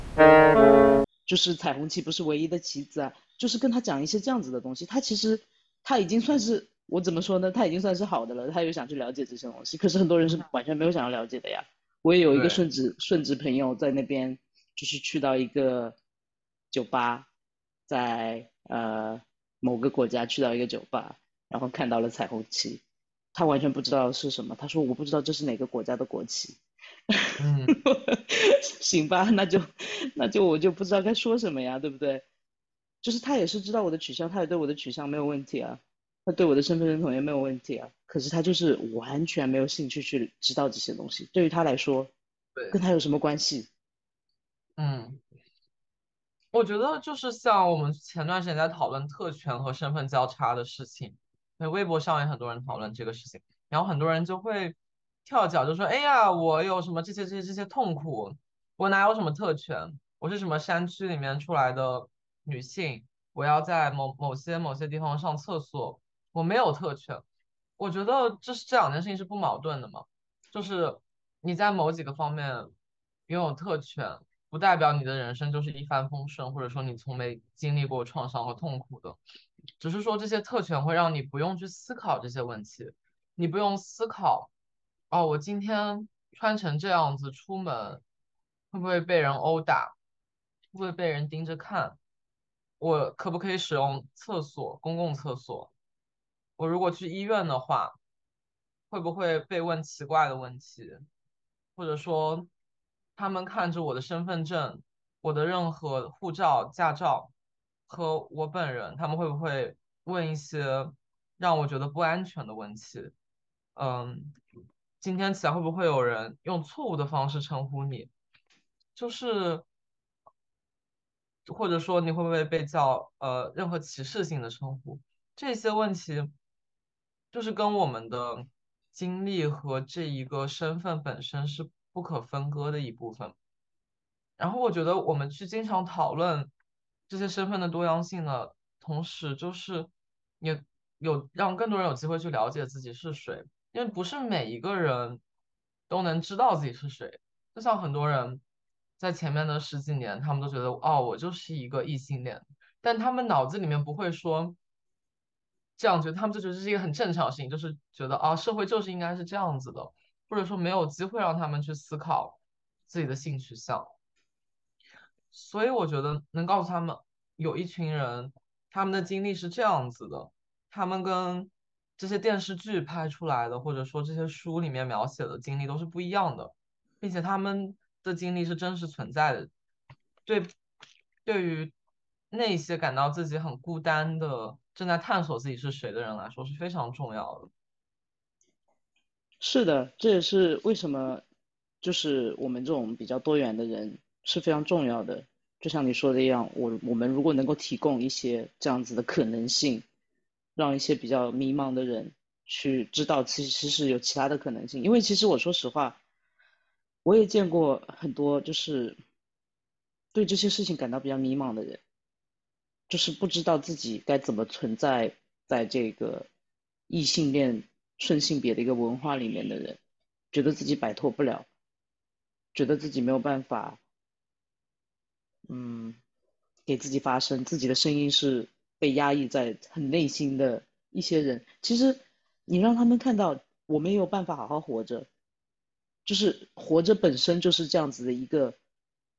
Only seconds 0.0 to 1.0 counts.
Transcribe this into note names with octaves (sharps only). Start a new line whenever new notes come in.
D3 D#3
C#3 A3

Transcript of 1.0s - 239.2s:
就是彩虹旗不是唯一的旗子啊，就是跟他讲一些这样子的东西。他其实他已经算是我怎么说呢？他已经算是好的了，他又想去了解这些东西，可是很多人是完全没有想要了解的呀。我也有一个顺直顺直朋友在那边，就是去到一个酒吧，在呃某个国家去到一个酒吧，然后看到了彩虹旗，他完全不知道是什么。他说我不知道这是哪个国家的国旗。嗯，行吧，那就那就我就不知道该说什么呀，对不对？就是他也是知道我的取向，他也对我的取向没有问题啊。他对我的身份认同也没有问题啊，可是他就是完全没有兴趣去知道这些东西。对于他来说，对，跟他有什么关系？嗯，我觉得就是像我们前段时间在讨论特权和身份交叉的事情，那微博上也很多人讨论这个事情，然后很多人就会跳脚，就说：“哎呀，我有什么这些这些这些痛苦，我哪有什么特权？我是什么山区里面出来的女性，我要在某某些某些地方上厕所。”我没有特权，我觉得这是这两件事情是不矛盾的嘛。就是你在某几个方面拥有特权，不代表你的人生就是一帆风顺，或者说你从没经历过创伤和痛苦的。只是说这些特权会让你不用去思考这些问题，你不用思考哦，我今天穿成这样子出门会不会被人殴打，会不会被人盯着看，我可不可以使用厕所，公共厕所？我如果去医院的话，会不会被问奇怪的问题？或者说，他们看着我的身份证、我的任何护照、驾照和我本人，他们会不会问一些让我觉得不安全的问题？嗯，今天起来会不会有人用错误的方式称呼你？就是，或者说你会不会被叫呃任何歧视性的称呼？这些问题。就是跟我们的经历和这一个身份本身是不可分割的一部分。然后我觉得我们去经常讨论这些身份的多样性的同时，就是也有让更多人有机会去了解自己是谁，因为不是每一个人都能知道自己是谁。就像很多人在前面的十几年，他们都觉得哦，我就是一个异性恋，但他们脑子里面不会说。这样觉得他们就觉得这是一个很正常的事情，就是觉得啊，社会就是应该是这样子的，或者说没有机会让他们去思考自己的性取向。所以我觉得能告诉他们，有一群人他们的经历是这样子的，他们跟这些电视剧拍出来的，或者说这些书里面描写的经历都是不一样的，并且他们的经历是真实存在的。对，对于那些感到自己很孤单的。正在探索自己是谁的人来说是非常重要的。是的，这也是为什么，就是我们这种比较多元的人是非常重要的。就像你说的一样，我我们如果能够提供一些这样子的可能性，让一些比较迷茫的人去知道，其实是有其他的可能性。因为其实我说实话，我也见过很多就是对这些事情感到比较迷茫的人。就是不知道自己该怎么存在在这个异性恋顺性别的一个文化里面的人，觉得自己摆脱不了，觉得自己没有办法嗯，给自己发声，自己的声音是被压抑在很内心的一些人，其实你让他们看到我没有办法好好活着，就是活着本身就是这样子的一个